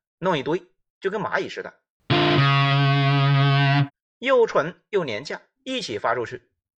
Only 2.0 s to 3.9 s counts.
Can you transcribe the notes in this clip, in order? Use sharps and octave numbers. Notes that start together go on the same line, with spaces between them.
D3 F4
C#3